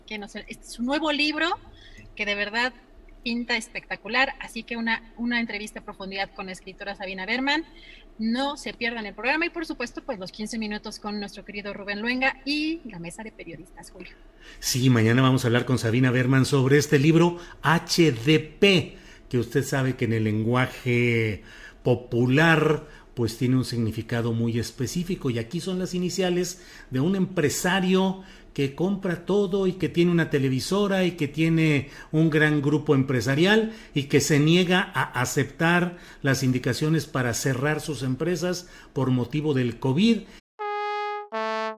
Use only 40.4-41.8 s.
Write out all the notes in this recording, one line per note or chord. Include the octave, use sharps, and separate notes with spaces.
G#4
A3